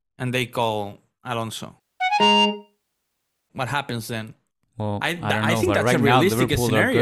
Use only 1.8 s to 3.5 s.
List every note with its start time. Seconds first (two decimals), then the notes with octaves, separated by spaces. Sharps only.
2.00 F#5
2.10 G#5
2.20 G#3 A#5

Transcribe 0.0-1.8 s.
and they call Alonso?